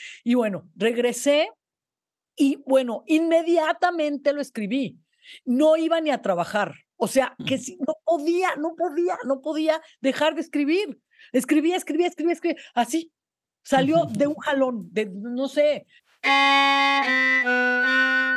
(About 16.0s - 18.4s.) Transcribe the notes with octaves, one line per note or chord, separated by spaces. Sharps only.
C#4 C7
C#7
C7
C4 B6
B3 F#6
C4